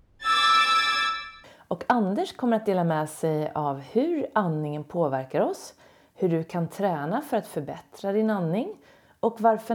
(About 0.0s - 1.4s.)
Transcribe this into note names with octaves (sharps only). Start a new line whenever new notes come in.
D6 E6 G#6 A6